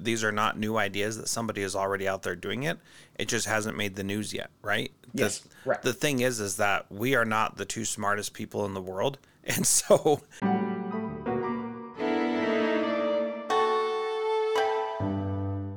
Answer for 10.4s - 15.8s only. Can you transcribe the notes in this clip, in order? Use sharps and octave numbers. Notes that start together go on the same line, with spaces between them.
A2 F#3 G3 A3 F#5
A3 B5 D#6
D2
A#2 A#3 F#4 B4
A#5 B5 D6
B3 D4 E4 A4 A#4
A#3 D#4
D5
F#4 A4 G5 A6
E5 G5 B5
G2